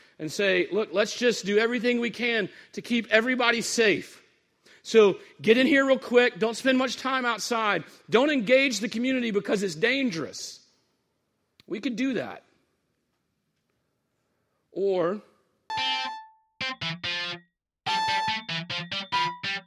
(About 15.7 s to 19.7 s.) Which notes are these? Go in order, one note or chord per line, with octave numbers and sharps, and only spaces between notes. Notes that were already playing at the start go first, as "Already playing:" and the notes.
Already playing: A5
C4
C4
E3
F3
G3 A5
G3
A3
E3
F3
G3
F3 B5
G3